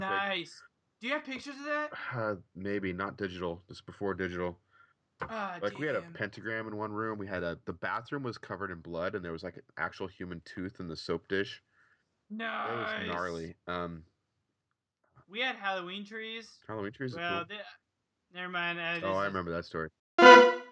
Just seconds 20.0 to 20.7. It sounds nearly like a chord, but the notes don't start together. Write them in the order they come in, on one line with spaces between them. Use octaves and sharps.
F4 B3 B4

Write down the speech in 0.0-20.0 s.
Nice. Do you have pictures of that? Uh, maybe not digital. Just before digital. Ah, like we had a pentagram in one room. We had a the bathroom was covered in blood, and there was like an actual human tooth in the soap dish. No. It was gnarly. Um, We had Halloween trees. Halloween trees Well, cool. they, never mind. Uh, Oh, I remember that story.